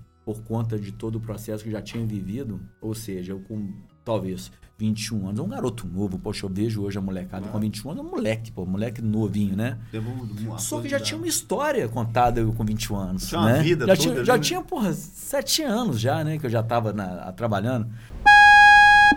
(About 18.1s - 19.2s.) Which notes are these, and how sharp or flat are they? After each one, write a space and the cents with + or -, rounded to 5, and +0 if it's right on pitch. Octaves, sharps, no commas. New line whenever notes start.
G#5 -10